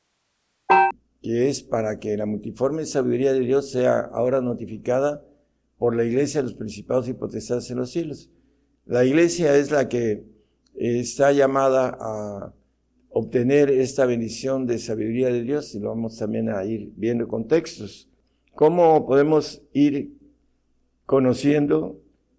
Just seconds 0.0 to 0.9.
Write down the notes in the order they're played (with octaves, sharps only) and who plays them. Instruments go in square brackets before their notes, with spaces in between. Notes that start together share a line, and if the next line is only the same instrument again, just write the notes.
[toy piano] F#4 A#5 [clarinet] G5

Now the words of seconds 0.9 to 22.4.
que es para que la multiforme sabiduría de Dios sea ahora notificada por la iglesia, los principados y potestades en los cielos. La iglesia es la que está llamada a obtener esta bendición de sabiduría de Dios y lo vamos también a ir viendo con textos. ¿Cómo podemos ir conociendo?